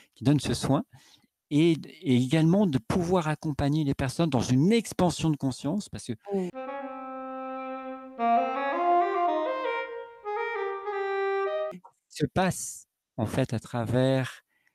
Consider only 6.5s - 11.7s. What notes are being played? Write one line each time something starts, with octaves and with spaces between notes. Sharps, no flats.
C4
C#4
C4
A#3
C4
C#4
F4
G4
F4
D#4
C5
A#4
G#4
A#4
G4
G#4
G4
D#5